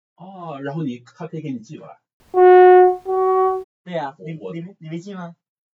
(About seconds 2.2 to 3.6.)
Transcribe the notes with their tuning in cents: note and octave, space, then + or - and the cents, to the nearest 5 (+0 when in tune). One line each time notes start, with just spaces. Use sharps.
F#4 -25
F#4 +25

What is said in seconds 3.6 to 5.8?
对呀、你我你没你没寄吗？